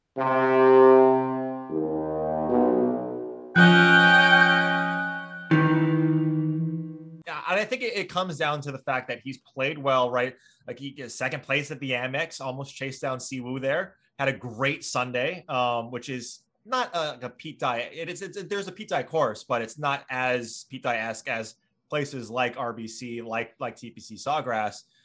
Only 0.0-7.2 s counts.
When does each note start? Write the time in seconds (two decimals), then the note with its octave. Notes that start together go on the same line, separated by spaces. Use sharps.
0.18 C3
1.70 D#2
2.49 B1
3.56 F3 C#4 D#5 G5 F#6
5.51 D#3 E3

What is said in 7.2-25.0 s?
And I think it, it comes down to the fact that he's played well, right? Like he second place at the Amex, almost chased down Siwoo there. Had a great Sunday, um, which is not a, a Pete Dye. It is it's, there's a Pete Dye course, but it's not as Pete Dye esque as places like RBC, like like TPC Sawgrass.